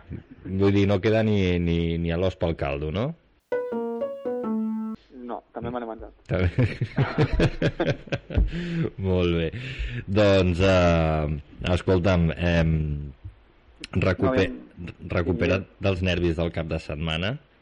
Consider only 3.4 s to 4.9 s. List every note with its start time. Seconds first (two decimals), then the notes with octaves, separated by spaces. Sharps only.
3.52 B4
3.72 A#3
4.01 C#5
4.25 B3
4.43 A3